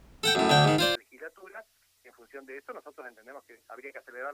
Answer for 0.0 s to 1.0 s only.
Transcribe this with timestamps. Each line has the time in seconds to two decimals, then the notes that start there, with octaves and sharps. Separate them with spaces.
0.23 A4 F#5 G5
0.35 F#2 A2
0.50 D2 D3 G5
0.64 G#2 D#3
0.79 F4 C5 D5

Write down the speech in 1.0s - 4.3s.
legislatura, y en función de eso nosotros entendemos que habría que acelerar